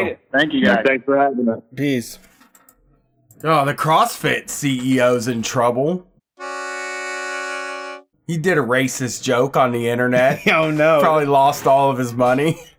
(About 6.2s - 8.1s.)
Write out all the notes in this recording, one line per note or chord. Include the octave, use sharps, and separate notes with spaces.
C#4 F#4 D5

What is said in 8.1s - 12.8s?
He did a racist joke on the internet. Oh, no. Probably lost all of his money.